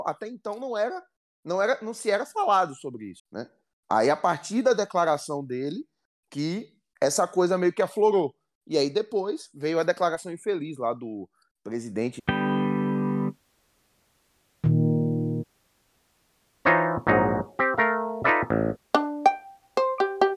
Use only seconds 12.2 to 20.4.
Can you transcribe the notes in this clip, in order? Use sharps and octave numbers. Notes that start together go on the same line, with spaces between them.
D3 G3 B3 G5
A#2 D#3
E3 D#4 F4 C5 C#5 A#5
A#1 G#2 F#3 D#4
C4 G4
A3 A#4 F5
D#4 F4 A4 B4 D5 E5
A1
D4
G5
C5
G4
G4